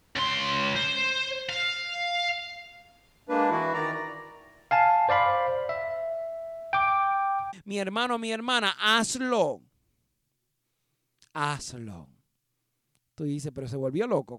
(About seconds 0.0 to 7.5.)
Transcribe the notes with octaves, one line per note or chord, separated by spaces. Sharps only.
C#2 C6
C5
F5
G#3 A#3 D4 B4
E3 E4 F#4
D#3 D5 A#5
F5 G#5 A5
C5 D5 F5 B5
E5
G5 D6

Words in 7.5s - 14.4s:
Mi hermano, mi hermana, hazlo. Hazlo. Tú dices, pero se volvió loco.